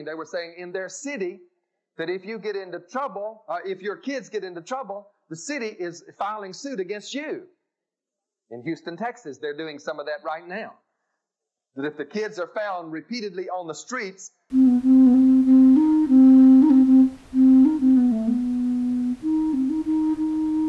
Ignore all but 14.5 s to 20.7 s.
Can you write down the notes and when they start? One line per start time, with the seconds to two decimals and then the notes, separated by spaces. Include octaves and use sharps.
14.51 C4
14.67 B3
14.83 C4
15.06 B3
15.14 C4
15.45 C4
15.76 D#4
16.08 C4
16.62 D#4
16.70 C4
16.87 C4
17.34 C4
17.65 D#4
17.80 C4
17.97 B3
18.12 A3
18.27 B3
19.22 D#4
19.53 C4
19.69 D#4
19.85 D#4
20.17 D#4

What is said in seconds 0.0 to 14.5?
They were saying in their city that if you get into trouble, uh, if your kids get into trouble, the city is filing suit against you. In Houston, Texas, they're doing some of that right now. That if the kids are found repeatedly on the streets,